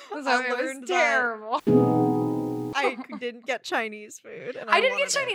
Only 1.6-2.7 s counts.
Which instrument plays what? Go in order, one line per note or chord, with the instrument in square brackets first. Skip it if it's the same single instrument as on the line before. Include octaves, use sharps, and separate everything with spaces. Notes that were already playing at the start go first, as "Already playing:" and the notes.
[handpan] B2 E3 B3 C4 D#4 G#4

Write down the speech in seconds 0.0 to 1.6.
so I learned terrible.